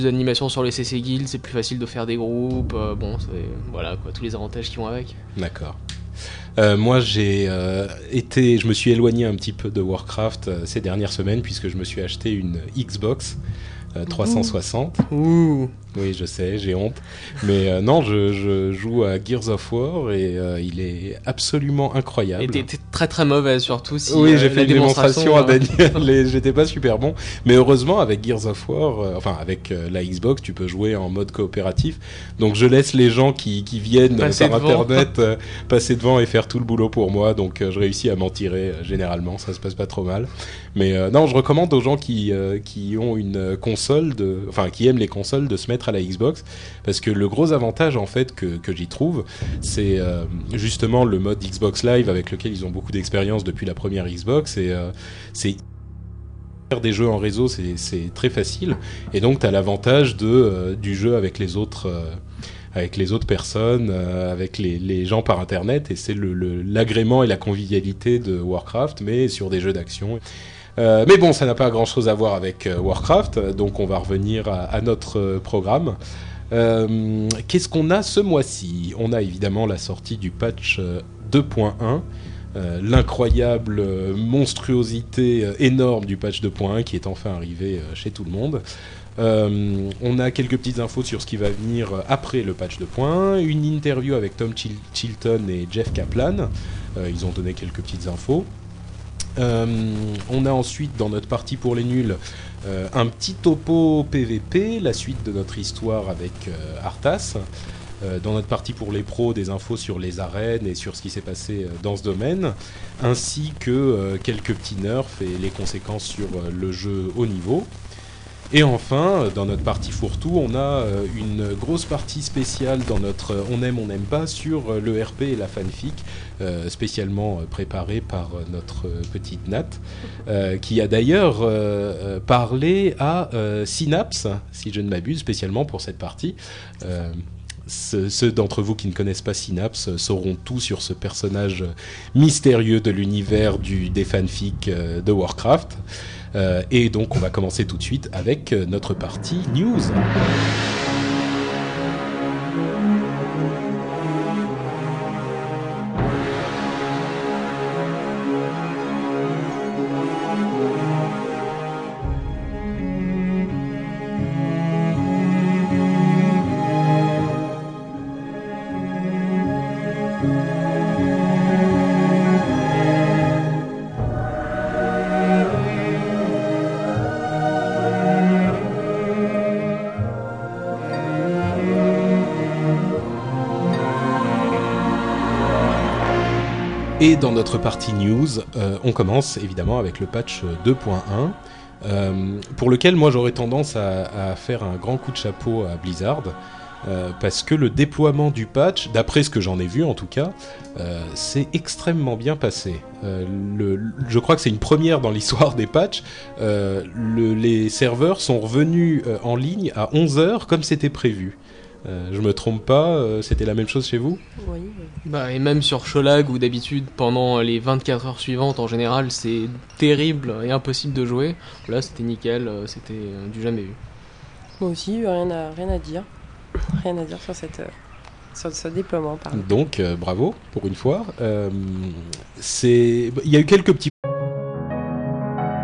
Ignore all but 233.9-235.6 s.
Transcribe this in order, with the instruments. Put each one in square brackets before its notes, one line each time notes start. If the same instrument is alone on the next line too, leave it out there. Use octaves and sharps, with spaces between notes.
[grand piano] C#3 C#5
C#3
G#3
E2
B3 D#5
E2
C#3
G#3
E2 F#5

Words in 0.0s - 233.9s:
d'animation sur les CC Guilds, c'est plus facile de faire des groupes, euh, bon, voilà, quoi, tous les avantages qui vont avec. D'accord. Euh, moi, j'ai été, je me suis éloigné un petit peu de Warcraft ces dernières semaines puisque je me suis acheté une Xbox 360. Ouh. Oui, je sais, j'ai honte. Mais euh, non, je, joue à Gears of War et euh, il est absolument incroyable. Et t'es très très mauvais surtout. Si, oui, j'ai euh, fait une démonstration, à Daniel et j'étais pas super bon. Mais heureusement, avec Gears of War, enfin avec la Xbox, tu peux jouer en mode coopératif. Donc je laisse les gens qui, qui viennent passer par internet passer devant et faire tout le boulot pour moi. Donc je réussis à m'en tirer généralement, ça se passe pas trop mal. Mais non, je recommande aux gens qui, qui ont une console, de, enfin qui aiment les consoles, de se mettre à la Xbox. Parce que le gros avantage en fait que, j'y trouve c'est euh, justement le mode Xbox Live avec lequel ils ont beaucoup d'expérience depuis la première Xbox. Et euh, c'est des jeux en réseau c'est très facile. Et donc tu as l'avantage de euh, du jeu avec les autres avec les autres personnes, avec les, gens par internet, et c'est l'agrément et la convivialité de Warcraft, mais sur des jeux d'action. Euh, mais bon, ça n'a pas grand-chose à voir avec euh, Warcraft, donc on va revenir à, notre euh, programme. Qu'est-ce qu'on a ce mois-ci? On a évidemment la sortie du patch 2.1. l'incroyable monstruosité énorme du patch 2.1 qui est enfin arrivé chez tout le monde. on a quelques petites infos sur ce qui va venir après le patch 2.1, une interview avec Tom Chilton et Jeff Kaplan. ils ont donné quelques petites infos. Euh, on a ensuite dans notre partie pour les nuls euh, un petit topo PVP, la suite de notre histoire avec euh, Arthas. dans notre partie pour les pros, des infos sur les arènes et sur ce qui s'est passé dans ce domaine, ainsi que quelques petits nerfs et les conséquences sur le jeu haut niveau. Et enfin, dans notre partie fourre-tout, on a euh, une grosse partie spéciale dans notre euh, On aime, on n'aime pas sur euh, le RP et la fanfic, spécialement préparée par notre petite Nat, qui a d'ailleurs parlé à Synapse, si je ne m'abuse, spécialement pour cette partie. ceux, d'entre vous qui ne connaissent pas Synapse sauront tout sur ce personnage mystérieux de l'univers des fanfics de Warcraft. Euh, et donc on va commencer tout de suite avec euh, notre partie news. Et dans notre partie news, euh, on commence évidemment avec le patch 2.1. pour lequel moi j'aurais tendance à, faire un grand coup de chapeau à Blizzard. parce que le déploiement du patch, d'après ce que j'en ai vu en tout cas, c'est extrêmement bien passé. Je crois que c'est une première dans l'histoire des patchs. Le, les serveurs sont revenus en ligne à 11h comme c'était prévu. Euh, je me trompe pas, euh, c'était la même chose chez vous? Oui. Bah, et même sur Sholag, où d'habitude, pendant les 24 heures suivantes, en général, c'est terrible et impossible de jouer. Là, c'était nickel, euh, c'était du jamais vu. Moi aussi, rien à, rien à dire. Rien à dire sur, cette, sur ce déploiement. Donc, bravo, pour une fois. c'est... Il y a eu quelques petits